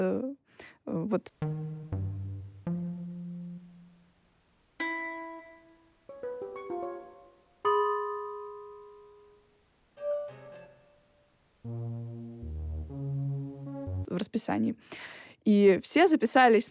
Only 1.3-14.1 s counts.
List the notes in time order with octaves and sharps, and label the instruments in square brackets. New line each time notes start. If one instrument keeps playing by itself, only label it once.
[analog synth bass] D#3
G2
F3
[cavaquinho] E4
[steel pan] C#5
B4
G4
C#6
F4
C#5
[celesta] G#4 B5 C6 D#6 A6 F#7
[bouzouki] A#3 B3 G4 D5
F#5
C3 F#3 G#3 A3
F3 F#3 F5 A5
[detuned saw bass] A#2
D#2
C#3
C#3
C#4
F#2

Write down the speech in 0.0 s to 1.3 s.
э, вот